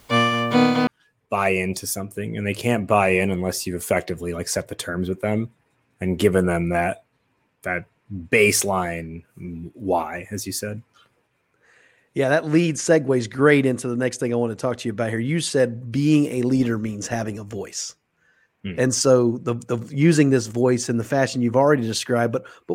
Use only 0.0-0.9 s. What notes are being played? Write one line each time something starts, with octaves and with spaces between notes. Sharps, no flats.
A#2 D5
D#3 B3